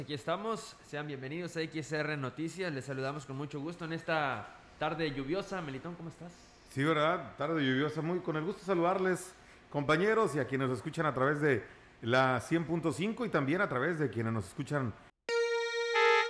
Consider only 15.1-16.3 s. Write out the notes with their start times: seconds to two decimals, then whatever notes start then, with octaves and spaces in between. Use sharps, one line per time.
15.29 A#4
15.94 G#4 A4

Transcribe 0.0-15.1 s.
Aquí estamos. Sean bienvenidos a XR Noticias. Les saludamos con mucho gusto en esta tarde lluviosa. Melitón, ¿cómo estás? Sí, ¿verdad? Tarde lluviosa. Muy con el gusto de saludarles compañeros y a quienes nos escuchan a través de la 100.5 y también a través de quienes nos escuchan